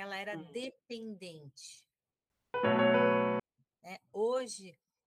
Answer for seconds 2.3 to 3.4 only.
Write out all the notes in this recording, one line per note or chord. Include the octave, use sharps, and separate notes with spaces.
B4
B1 B2 F#3 A3 C#5
C#5
B4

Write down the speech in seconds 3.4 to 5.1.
Né? Hoje,